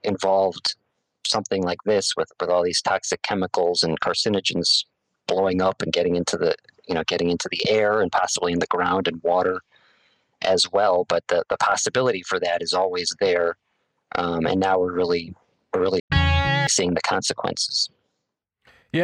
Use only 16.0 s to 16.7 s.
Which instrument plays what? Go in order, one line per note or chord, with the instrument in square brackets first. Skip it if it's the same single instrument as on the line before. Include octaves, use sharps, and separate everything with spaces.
[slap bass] E2 C#3 E3 [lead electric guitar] C#4
[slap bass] C#3 E3